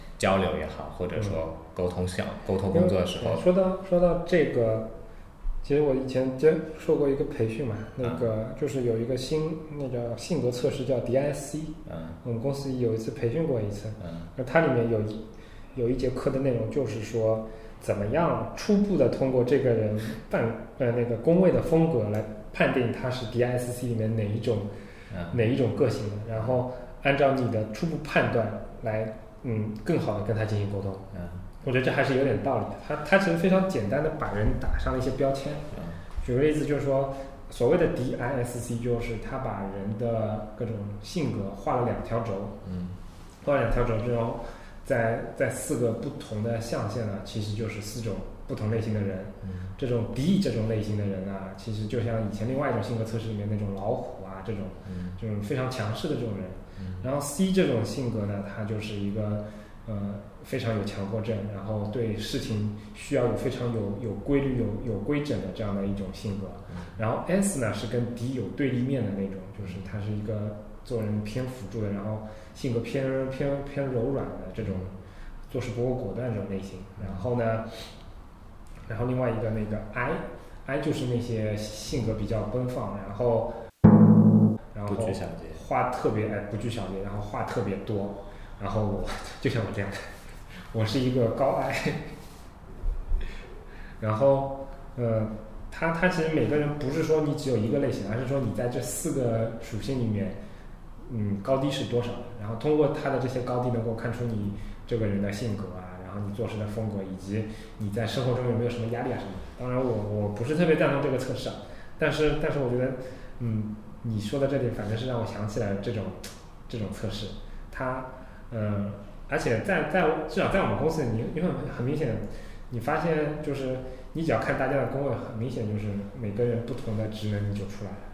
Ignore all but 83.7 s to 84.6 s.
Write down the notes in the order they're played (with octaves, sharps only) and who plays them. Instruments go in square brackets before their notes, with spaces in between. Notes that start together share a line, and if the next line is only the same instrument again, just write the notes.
[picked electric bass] A2 E3 G#3